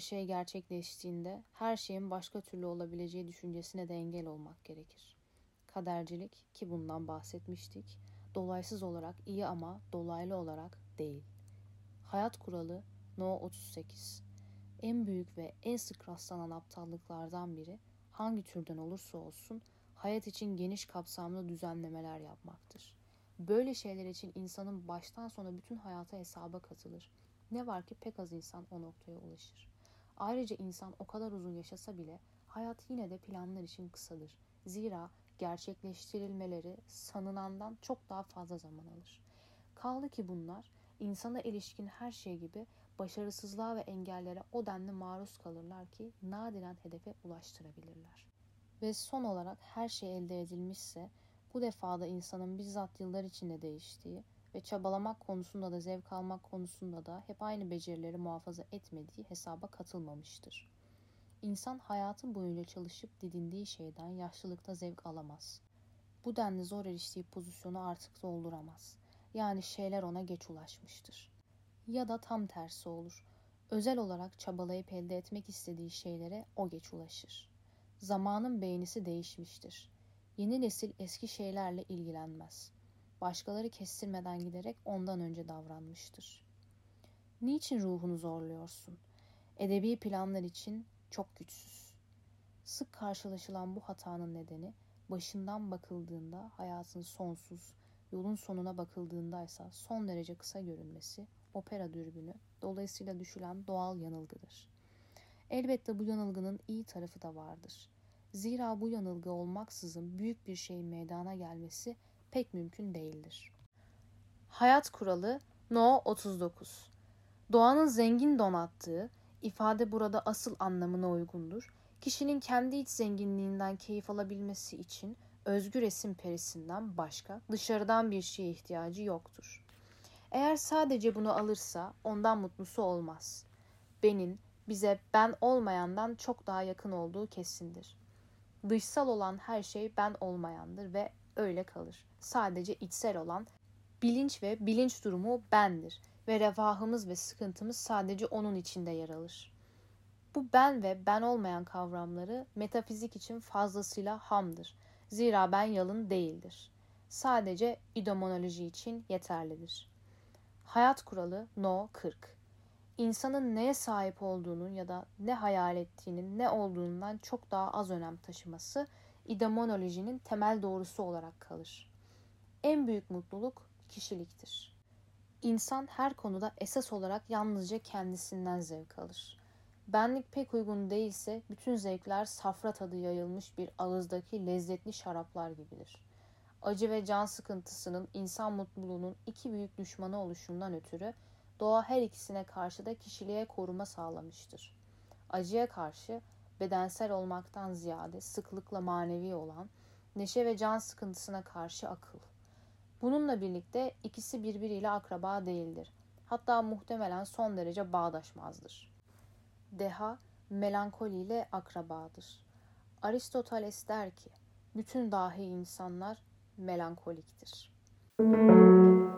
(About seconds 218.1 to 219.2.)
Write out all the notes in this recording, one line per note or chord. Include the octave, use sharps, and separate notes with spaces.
A3
A3
F#3